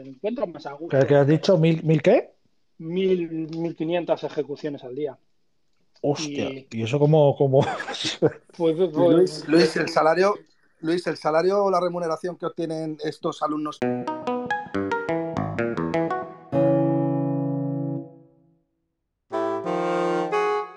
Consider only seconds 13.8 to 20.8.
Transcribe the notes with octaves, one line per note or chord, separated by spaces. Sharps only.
B2
D#4
B3
G#5
G2
A#4
E3
G#1
A#2
E2
E3
F#4
C#3 E3
A2 E4 G4
D#3 F3
F#4 G#4